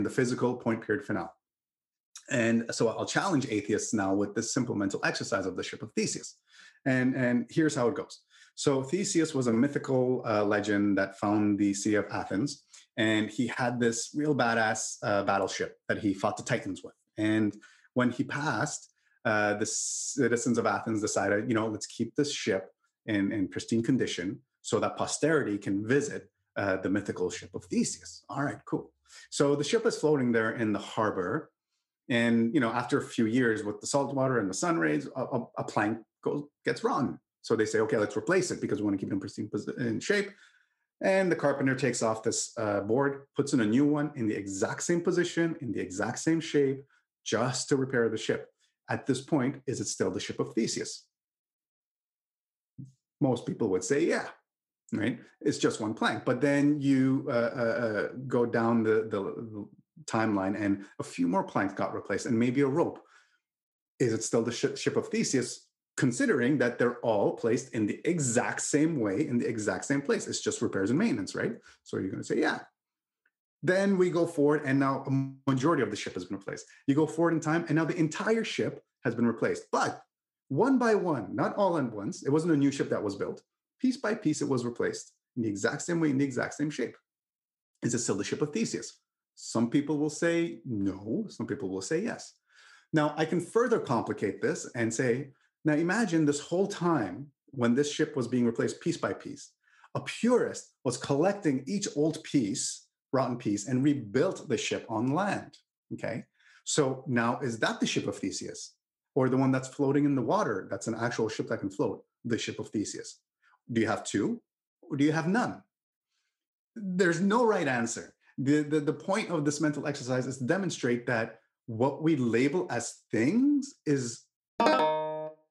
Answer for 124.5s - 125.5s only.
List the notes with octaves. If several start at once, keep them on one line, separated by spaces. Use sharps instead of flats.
A#3
D#4
C4
D#3